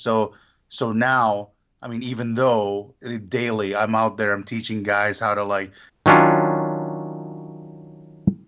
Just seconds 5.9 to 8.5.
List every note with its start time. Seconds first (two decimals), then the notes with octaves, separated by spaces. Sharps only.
6.06 D#3 F#3 C#4 D4 F4